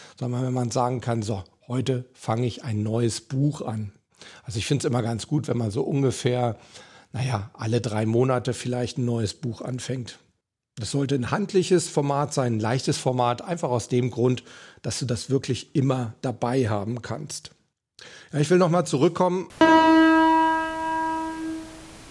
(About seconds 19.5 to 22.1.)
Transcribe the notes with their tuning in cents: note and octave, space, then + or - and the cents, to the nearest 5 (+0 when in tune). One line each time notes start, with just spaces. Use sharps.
E4 -45